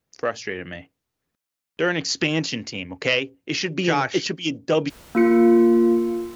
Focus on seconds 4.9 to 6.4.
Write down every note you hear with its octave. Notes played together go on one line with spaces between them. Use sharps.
A#3 F4 C#7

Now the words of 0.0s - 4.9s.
frustrated me. They're an expansion team, okay? It should be Josh. A, it should be a W.